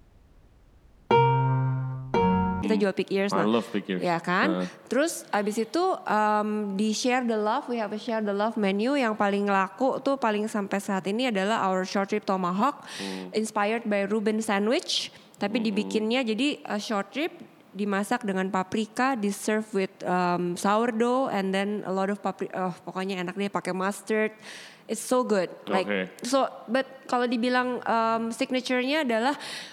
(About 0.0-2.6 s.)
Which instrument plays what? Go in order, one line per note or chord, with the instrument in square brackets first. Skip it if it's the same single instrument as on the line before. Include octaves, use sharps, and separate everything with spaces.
[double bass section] C3 [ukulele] A#4
[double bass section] F1 F#2 F#3 [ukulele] A#4